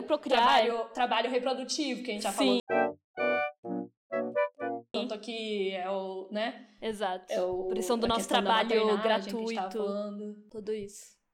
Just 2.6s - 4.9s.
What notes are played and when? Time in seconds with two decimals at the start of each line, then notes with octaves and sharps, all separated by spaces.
2.69 F#2 D3 A#3 D4 E5 G5
3.16 F#2 E3 B3 D4 D5 F#5
3.64 A#2 F#3 B3 D4
4.12 B2 F#3 A#3 D4 C#5 E5
4.36 B4 D5
4.59 A#2 A#3 C#4 B4 D5